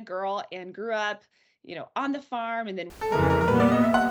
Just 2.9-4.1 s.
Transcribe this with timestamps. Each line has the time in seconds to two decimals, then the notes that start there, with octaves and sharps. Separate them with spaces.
3.01 A4
3.11 F2 C#3 E3 G#3 A#4
3.30 A#4
3.41 A#4
3.47 A#2 G3 B3 B4
3.60 D5
3.72 D#5
3.84 E5
3.94 F#5